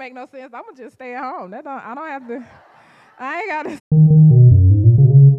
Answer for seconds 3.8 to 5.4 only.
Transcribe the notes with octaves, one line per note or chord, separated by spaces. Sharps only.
D#3
D#3
B2
F#2
G#2
A#2
C#3
B2
C#3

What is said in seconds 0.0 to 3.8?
make no sense. I'm gonna just stay at home. That don't, I don't have to, I ain't gotta